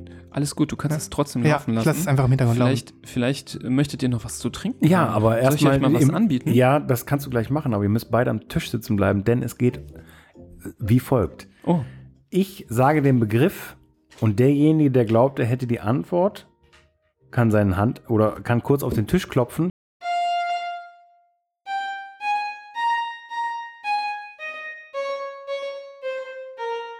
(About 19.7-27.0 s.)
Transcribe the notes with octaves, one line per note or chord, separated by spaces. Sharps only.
F5
G5
G#5
A#5
A#5
G#5
D#5
C#5
C#5
C5
A#4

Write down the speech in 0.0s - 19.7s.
alles gut, du kannst es trotzdem ja, laufen ich lassen. lasse es einfach im Hintergrund laufen. Vielleicht, vielleicht möchtet ihr noch was zu trinken. Ja, haben. aber erstmal mal was im- anbieten. Ja, das kannst du gleich machen, aber ihr müsst beide am Tisch sitzen bleiben, denn es geht äh, wie folgt. Oh, Ich sage den Begriff und derjenige, der glaubt, er hätte die Antwort, kann seine Hand oder kann kurz auf den Tisch klopfen.